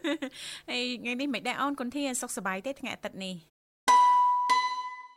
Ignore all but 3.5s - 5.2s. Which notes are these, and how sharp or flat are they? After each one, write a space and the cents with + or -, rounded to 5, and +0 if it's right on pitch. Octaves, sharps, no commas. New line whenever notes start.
B5 +0
B5 +25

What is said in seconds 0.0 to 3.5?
ហើយថ្ងៃនេះមិនដែរអូនគុនធីសុខសប្បាយទេថ្ងៃអាទិត្យនេះ